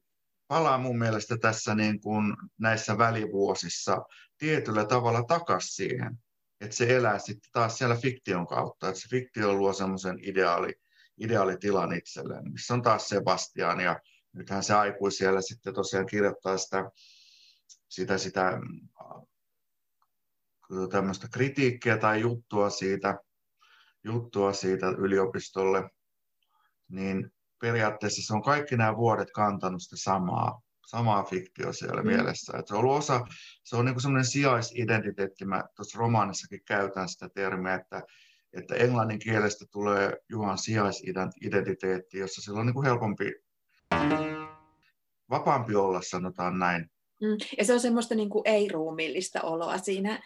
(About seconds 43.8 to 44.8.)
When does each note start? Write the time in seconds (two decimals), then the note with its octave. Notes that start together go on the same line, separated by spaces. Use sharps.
43.92 E2
44.01 D3
44.10 D#3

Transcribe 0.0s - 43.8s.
palaa mun mielestä tässä niin kuin näissä välivuosissa tietyllä tavalla takaisin siihen, että se elää sitten taas siellä fiktion kautta, että se fiktio luo semmoisen ideaali, ideaalitilan itselleen, missä on taas Sebastian ja nythän se aikuisi siellä sitten tosiaan kirjoittaa sitä, sitä, sitä tämmöistä kritiikkiä tai juttua siitä, juttua siitä yliopistolle, niin periaatteessa se on kaikki nämä vuodet kantanut sitä samaa, samaa fiktio siellä mm. mielessä. Että se on ollut osa, se on niin semmoinen sijaisidentiteetti, mä tuossa romaanissakin käytän sitä termiä, että, että englannin kielestä tulee Juhan sijaisidentiteetti, jossa sillä on niin kuin helpompi,